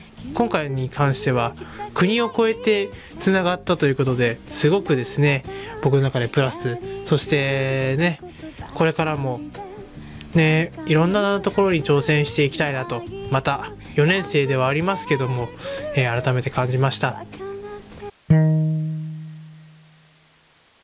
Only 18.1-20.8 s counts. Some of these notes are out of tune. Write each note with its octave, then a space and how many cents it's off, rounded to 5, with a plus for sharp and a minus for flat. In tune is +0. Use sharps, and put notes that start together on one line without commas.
D#3 +10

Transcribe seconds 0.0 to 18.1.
今回に関しては国を越えてつながったということですごくですね僕の中でプラス。そしてねこれからもねいろんなところに挑戦していきたいなと。また4年生ではありますけども、えー改めて感じました、